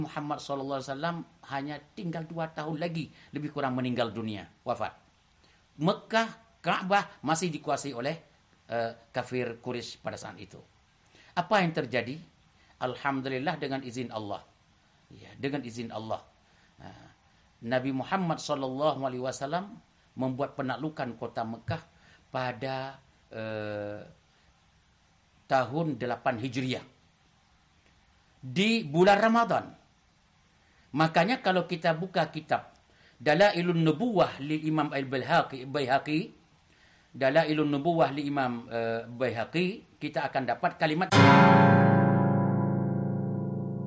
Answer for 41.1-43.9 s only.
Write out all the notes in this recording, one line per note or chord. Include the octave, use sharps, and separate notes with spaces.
A2 C#3 E3 F3 G3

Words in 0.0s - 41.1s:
Muhammad SAW hanya tinggal dua tahun lagi lebih kurang meninggal dunia, wafat. Mekah, Ka'bah masih dikuasai oleh uh, kafir Quraisy pada saat itu. Apa yang terjadi? Alhamdulillah dengan izin Allah. Ya, dengan izin Allah. Uh, Nabi Muhammad SAW membuat penaklukan kota Mekah pada uh, tahun 8 Hijriah di bulan Ramadan. Makanya kalau kita buka kitab Dalailun Nubuwah li Imam Al-Baihaqi, Baihaqi, Dalailun Nubuwah li Imam uh, Baihaqi, kita akan dapat kalimat